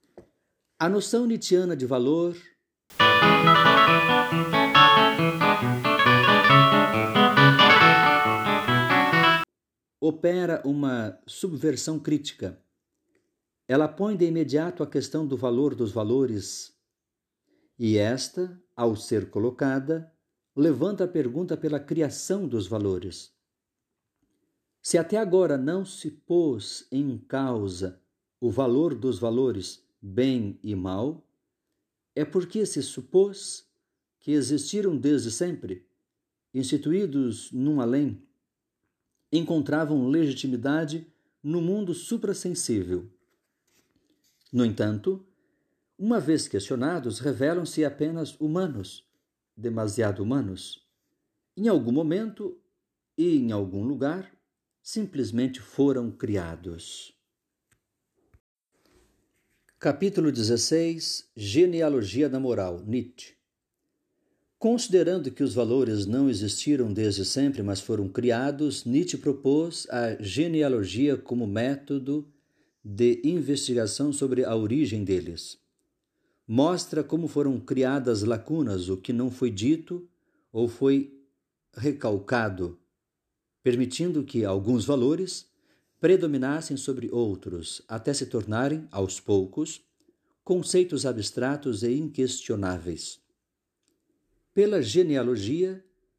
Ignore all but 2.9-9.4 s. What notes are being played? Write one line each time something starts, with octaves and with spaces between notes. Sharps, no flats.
A2 B4 D5
E3 G#3 C#4 G#4 B4
E3 E5
B4 D5
A3 C#4 B4 D5
C#5 E5
E3 B4 D5
B3 D4
E3
A3 C#4
D3 A4 C#5
A3 C#4
E3
G#3 B3 D4
B2
A3 D4
C#5
B2 B4 D5
C#5
G#3 D4 B4 D5
D5
C#3 C#5 E5
G#3 D4
A2
G#3 B3
C#3 B4 D5
G#3 B3 D4 B4 D5
A4 C#5
B4
E3 F#4 A4
B3
D4
A2
G#3 D4
B2 E4
F#3 C#4 D4 F#4
E3 F#4
E4